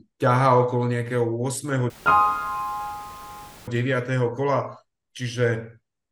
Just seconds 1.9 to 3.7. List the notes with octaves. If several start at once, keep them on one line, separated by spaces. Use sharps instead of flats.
G#5 C6 D#6 F6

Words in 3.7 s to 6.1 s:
9. kola, čiže